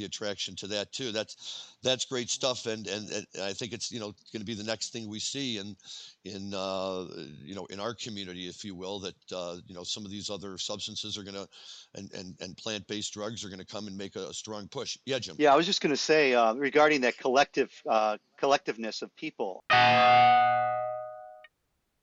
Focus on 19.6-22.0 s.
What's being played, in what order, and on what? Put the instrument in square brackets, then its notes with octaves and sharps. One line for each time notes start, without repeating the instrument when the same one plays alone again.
[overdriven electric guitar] D#5 F#5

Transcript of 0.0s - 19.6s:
attraction to that too. That's that's great stuff. And and, and i think it's you know going to be the next thing we see in in uh, you know in our community if you will that uh, you know some of these other substances are going to and, and and plant-based drugs are going to come and make a, a, strong push. Yeah jim. Yeah i was just going to say uh, regarding that collective uh, collectiveness of people